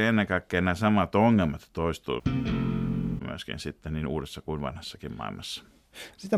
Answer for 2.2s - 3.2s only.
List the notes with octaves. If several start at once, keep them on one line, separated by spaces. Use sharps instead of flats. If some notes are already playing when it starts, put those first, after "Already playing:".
C3 A#3
F1 A#1 C3 A3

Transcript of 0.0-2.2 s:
ja ennen kaikkea nämä samat ongelmat toistuu